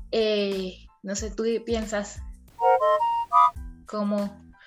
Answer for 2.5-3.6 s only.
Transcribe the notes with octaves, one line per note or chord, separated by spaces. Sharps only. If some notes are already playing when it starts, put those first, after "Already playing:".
A#4 C5 F#5 A#5
A4 D#5 C6
A#5
F5 B5 D6 D#6